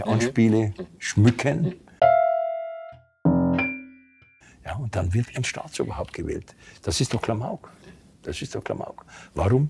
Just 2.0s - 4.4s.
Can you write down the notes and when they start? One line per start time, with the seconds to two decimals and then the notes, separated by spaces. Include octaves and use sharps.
2.02 E5 F5
3.25 F1
3.59 D7